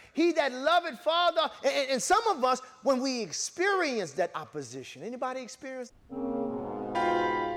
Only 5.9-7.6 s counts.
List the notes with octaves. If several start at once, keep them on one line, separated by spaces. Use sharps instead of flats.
C#3 A#3 C4
G#2 B2
F4 F5 G5 B5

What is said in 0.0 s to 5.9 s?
He that loveth Father, and, and some of us, when we experience that opposition, anybody experienced